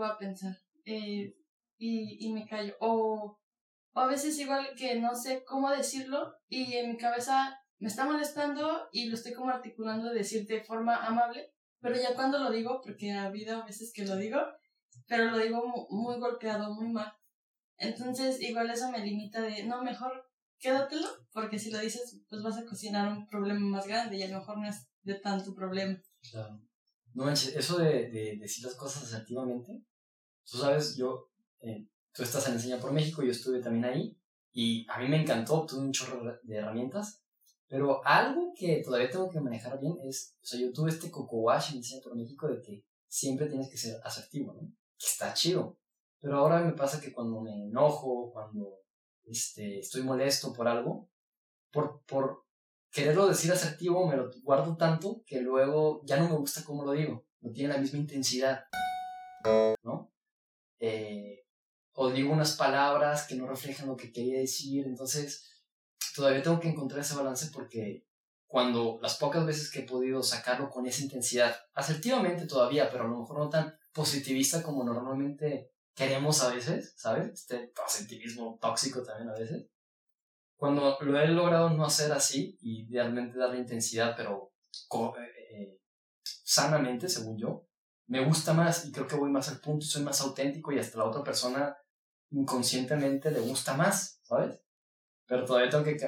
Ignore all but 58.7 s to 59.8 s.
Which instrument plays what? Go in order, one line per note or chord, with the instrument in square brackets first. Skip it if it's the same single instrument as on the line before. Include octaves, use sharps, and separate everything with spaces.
[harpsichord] F#5
A2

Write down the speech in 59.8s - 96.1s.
¿no? Eh, o digo unas palabras que no reflejan lo que quería decir. Entonces, todavía tengo que encontrar ese balance porque cuando las pocas veces que he podido sacarlo con esa intensidad, asertivamente todavía, pero a lo mejor no tan positivista como normalmente queremos a veces, ¿sabes? Este positivismo tóxico también a veces. Cuando lo he logrado no hacer así y realmente darle intensidad, pero eh, eh, sanamente, según yo, me gusta más y creo que voy más al punto, soy más auténtico y hasta la otra persona inconscientemente le gusta más, ¿sabes? Pero todavía tengo que